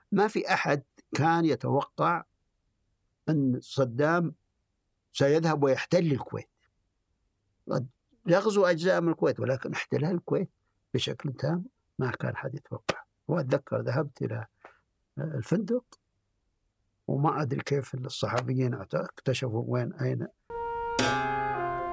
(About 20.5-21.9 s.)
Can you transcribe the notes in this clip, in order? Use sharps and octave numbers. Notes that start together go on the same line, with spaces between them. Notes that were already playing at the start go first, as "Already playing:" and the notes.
Already playing: A#4
C3 G#4
F4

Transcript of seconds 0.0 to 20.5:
ما في أحد كان يتوقع أن صدام سيذهب ويحتل الكويت. قد يغزو أجزاء من الكويت ولكن احتلال الكويت بشكل تام ما كان حد يتوقع. وأتذكر ذهبت إلى الفندق. وما أدري كيف الصحفيين اكتشفوا وين أين